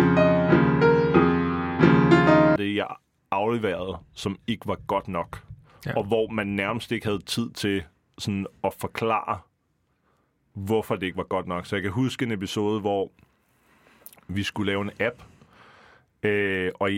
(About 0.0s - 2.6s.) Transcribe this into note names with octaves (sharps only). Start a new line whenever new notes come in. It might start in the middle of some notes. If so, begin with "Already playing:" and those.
Already playing: F2 C#3 F3
D#5
D#2 C#3 F3
A#4
F2 F3 G#4
D#2 C#3 F3
F4
D#4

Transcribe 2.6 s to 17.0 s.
det, jeg afleverede, som ikke var godt nok. Ja. Og hvor man nærmest ikke havde tid til sådan at forklare, hvorfor det ikke var godt nok. Så jeg kan huske en episode, hvor vi skulle lave en app, øh, og